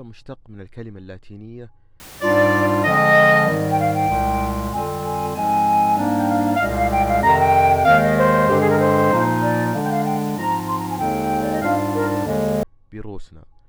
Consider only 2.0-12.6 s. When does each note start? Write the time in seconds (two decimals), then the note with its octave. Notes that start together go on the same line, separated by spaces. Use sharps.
2.20 G#2 G3 D4 F4 D5
2.84 D3 F3 G#3 C4 D#5
3.46 G#2 D#3 G3
3.71 G5
3.78 F5
3.93 G5
4.09 C2 A#2 G#3
4.71 F2 D3 G3 C4 F4 G#5
5.04 G#5
5.34 G#2 F3 G#3 C4 G#5
5.97 G#2 G3 A#3 D4
6.19 G5
6.29 F5
6.45 F5
6.56 F5
6.60 C2 A#2 G#3 D#5
6.75 F5
6.91 G5
7.08 F5
7.22 F2 C3 D#3 A#5
7.39 G5
7.76 G5
7.85 D#2 D#3 G#3 F5
8.02 D#5
8.17 C5
8.48 G2 D3 G#3 C4 G4
8.60 G#4
8.69 A#4
8.79 C5
9.12 A#2 F3 A#3 D#4
9.42 D5
9.73 D3 G#3 D4
9.85 G5
9.89 F5
10.05 G5
10.37 G#2 F3 C4 F4 A#5
10.67 C6
10.78 A#5
10.89 G#5
10.99 D#2 D3 G#3 C4 D#4 G5
11.41 D5
11.52 D#5
11.61 G#2 G3 D4 F4 F5
11.94 A#4
12.25 D#2 D3 G#3